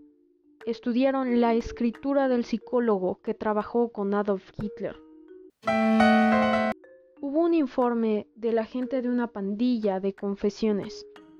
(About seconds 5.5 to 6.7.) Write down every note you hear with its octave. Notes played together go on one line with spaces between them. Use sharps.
A3 E5 G5
D#5 F#5
C5 E5
F#5
E5